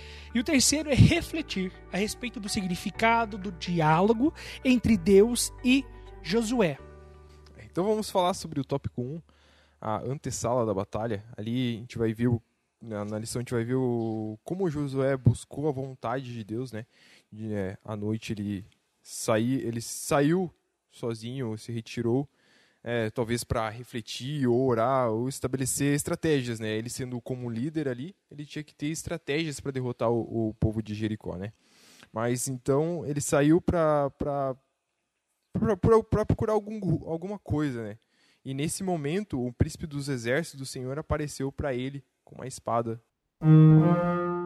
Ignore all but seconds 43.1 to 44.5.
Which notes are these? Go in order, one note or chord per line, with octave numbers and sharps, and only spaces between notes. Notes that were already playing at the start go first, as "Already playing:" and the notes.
D#3
F3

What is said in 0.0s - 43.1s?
E o terceiro é refletir a respeito do significado do diálogo entre Deus e Josué. Então vamos falar sobre o tópico 1, a antessala da batalha. Ali a gente vai ver, o- na, na lição a gente vai ver o, como Josué buscou a vontade de Deus, né? De, é, à noite ele, saí, ele saiu sozinho, se retirou, é, talvez para refletir, ou orar, ou estabelecer estratégias, né? Ele sendo como líder ali, ele tinha que ter estratégias para derrotar o, o povo de Jericó, né? Mas então ele saiu para procurar algum, alguma coisa, né? E nesse momento, o príncipe dos exércitos do Senhor apareceu para ele com uma espada